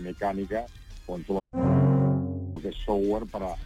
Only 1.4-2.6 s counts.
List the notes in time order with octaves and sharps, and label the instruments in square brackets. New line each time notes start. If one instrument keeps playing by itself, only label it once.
[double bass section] F#2 C#3 C4